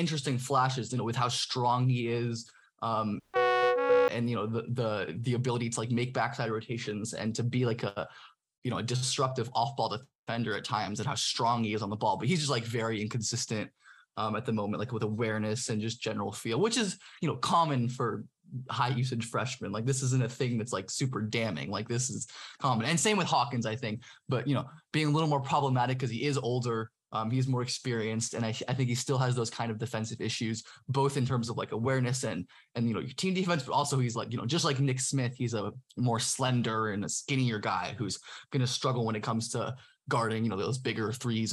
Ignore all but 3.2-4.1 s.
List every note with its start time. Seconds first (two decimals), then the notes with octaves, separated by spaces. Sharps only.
3.35 F#4 B4
3.62 B4
3.77 C#4
3.89 B4